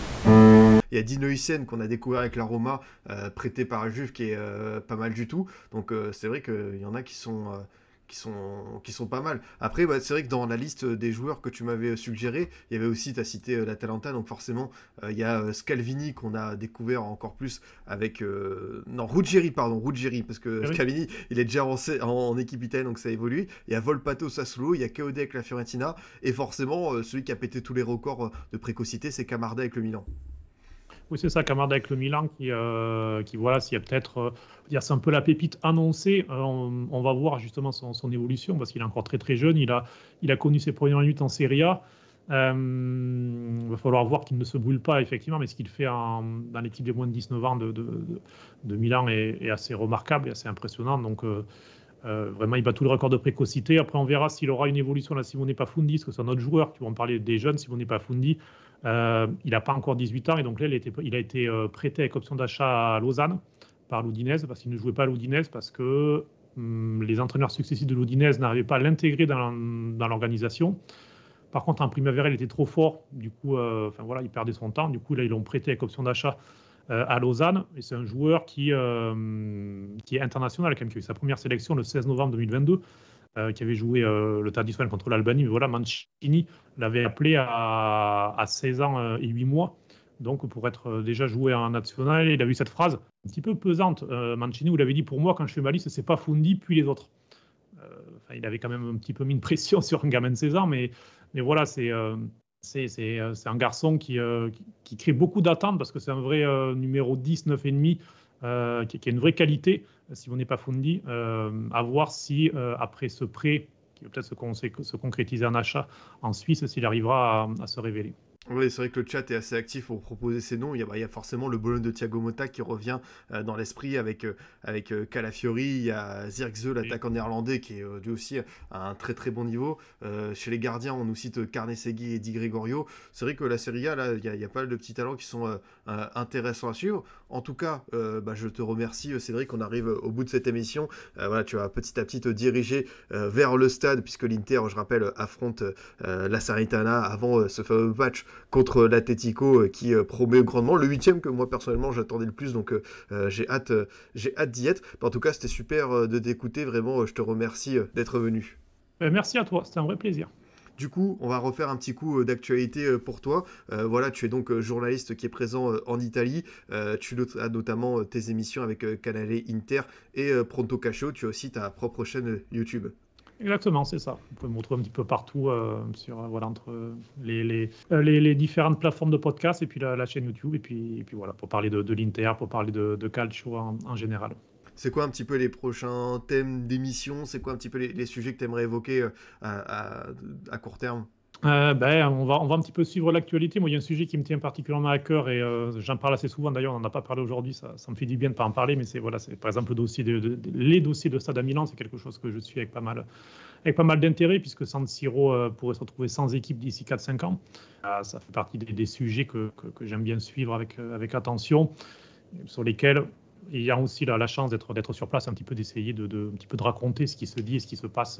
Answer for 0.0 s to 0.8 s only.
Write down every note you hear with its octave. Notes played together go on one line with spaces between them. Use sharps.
A2